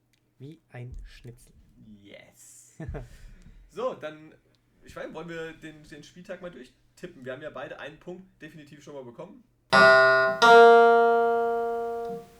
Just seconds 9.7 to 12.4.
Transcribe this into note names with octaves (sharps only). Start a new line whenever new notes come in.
C3
A#3